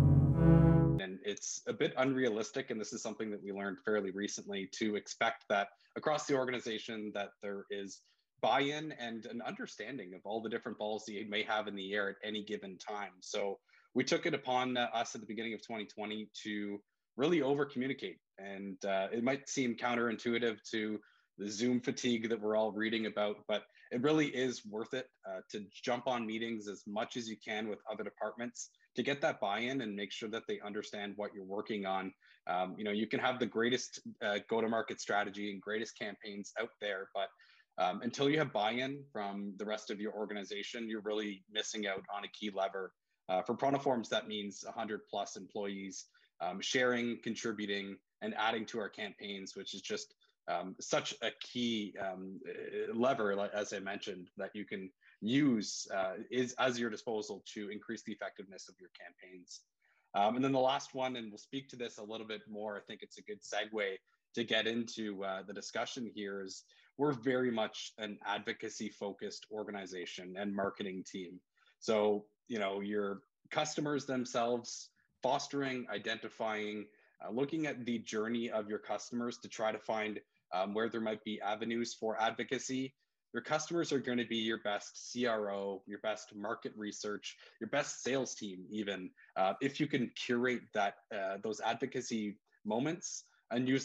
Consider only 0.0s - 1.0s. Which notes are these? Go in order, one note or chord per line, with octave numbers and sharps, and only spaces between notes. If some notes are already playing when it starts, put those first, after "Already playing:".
Already playing: F1 D#2 C#3
C#2 C#3 E3